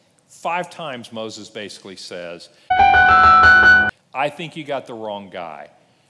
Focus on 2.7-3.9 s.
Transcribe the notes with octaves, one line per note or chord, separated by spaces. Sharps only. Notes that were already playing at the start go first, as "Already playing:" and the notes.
Already playing: F#5
G5
F#6
E6
E6
F#6
F#6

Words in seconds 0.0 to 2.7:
Five times Moses basically says,